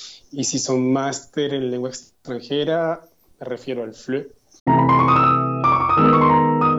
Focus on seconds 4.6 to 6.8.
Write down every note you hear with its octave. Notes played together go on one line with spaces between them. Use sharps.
C3 E3 A3 A#5
B5
C6
C#6
D#6
E6
D#6
D6
C#6
D6
D#6
D#3 G#3 B3 E6
D#6
C#6
C6
A#5
D#6